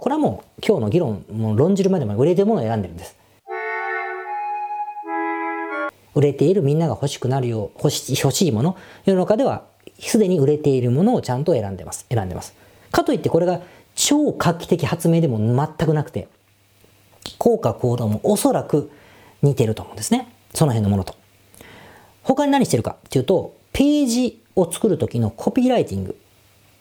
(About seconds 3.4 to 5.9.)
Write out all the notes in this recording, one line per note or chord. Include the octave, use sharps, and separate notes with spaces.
F#4 A4 F5 G5
G#5
E4 G#4
D#4 D5 C#6 F6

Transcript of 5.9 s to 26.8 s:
売れているみんなが欲しくなるよう、欲し欲しいもの。世の中ではすでに売れているものをちゃんと選んでます。選んでます。かといってこれが超画期的発明でも全くなくて、効果行動もおそらく似てると思うんですね。その辺のものと。他に何してるかっていうと、ページを作るときのコピーライティング。